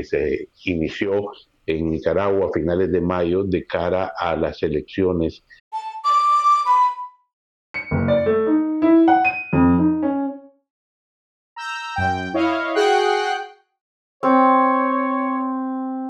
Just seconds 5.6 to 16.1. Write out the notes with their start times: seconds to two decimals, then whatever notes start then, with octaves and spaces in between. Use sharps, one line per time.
5.73 A5
6.04 D6
6.66 B5
7.74 C#7
7.91 F#1
8.08 D5
8.26 A3
8.46 D#4
8.82 E4
9.08 F#5
9.25 D#7
9.53 F2
9.78 D#4
10.03 C#4
11.56 A#5 E6 G6 A#6
11.94 F#2 G5 G6
12.34 E4 C#5 D#5 F5
12.75 F#4 G#4 F#5 G5 F#6 C7
14.23 C4 C#5